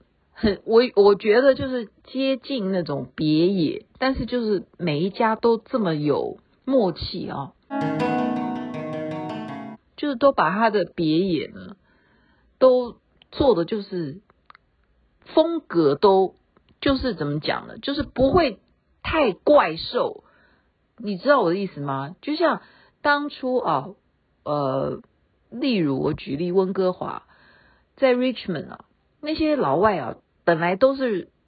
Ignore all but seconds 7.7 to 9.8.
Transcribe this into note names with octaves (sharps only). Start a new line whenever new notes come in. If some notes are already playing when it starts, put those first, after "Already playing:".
Already playing: A3 C#4 D#4
D#3
D#3 B3
A3
F#3
A3
D#3
D#3
F#3
A3
C#3